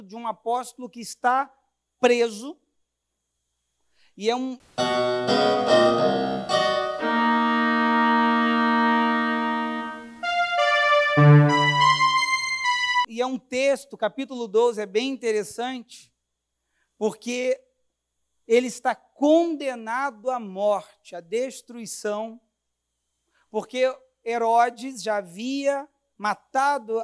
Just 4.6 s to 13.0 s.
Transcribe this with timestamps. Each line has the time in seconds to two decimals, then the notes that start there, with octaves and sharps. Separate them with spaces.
4.78 B2 F#5
5.28 C#3 G#3 B3
5.67 A#2 C4 D#4
5.98 C2
6.49 F#4 D5 D#5
7.00 A#3 D#4
10.23 F5
10.58 D5
11.17 D3
11.49 B5
11.80 C6
12.16 C7
12.64 B5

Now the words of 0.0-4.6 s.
de um apóstolo que está preso. E é um,